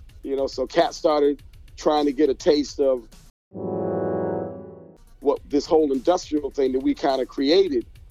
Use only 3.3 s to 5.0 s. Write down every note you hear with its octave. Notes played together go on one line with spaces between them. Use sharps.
F2 G#2 E3 F#3 G3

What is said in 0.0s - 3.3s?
you know, so Cat started trying to get a taste of